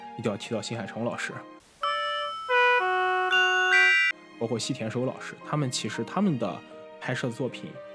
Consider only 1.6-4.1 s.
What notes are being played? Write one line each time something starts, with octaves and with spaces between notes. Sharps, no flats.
D5 E6
B4
F#4
F#4 F#6 F7
G6 B6 D7